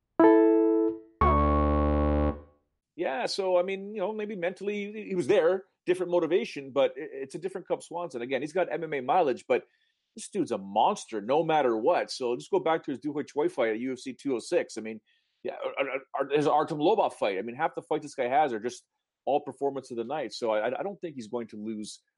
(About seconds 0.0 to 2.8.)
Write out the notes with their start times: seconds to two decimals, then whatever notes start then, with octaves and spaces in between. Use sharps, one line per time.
0.20 E4 A4
1.21 D2 C#6